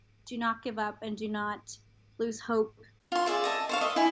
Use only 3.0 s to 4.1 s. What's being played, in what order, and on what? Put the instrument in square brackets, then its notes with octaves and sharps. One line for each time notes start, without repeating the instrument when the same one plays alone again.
[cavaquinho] F4 C6
G#4 D5 E5
D#5 E5 A5
C5 C#5 F5
D#5 E5
E4 G#5